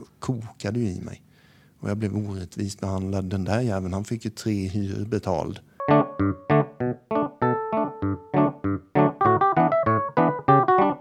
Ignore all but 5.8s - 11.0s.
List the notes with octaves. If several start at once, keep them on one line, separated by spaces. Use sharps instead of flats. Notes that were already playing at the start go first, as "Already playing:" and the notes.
Already playing: C#5
D3 A3 D4
G2
D3 A3 D4
B2
A3 D4
B2 A4
A3 D4
G2
D3 F#3 A3 D4
G2
D3 F#3 A3 D4
G4
A2 F#4
G4
E3 B3 D4 F#5
E5
A2 C#5
E3 B3 D4 B4
C#3 G4
F#4
G3 D4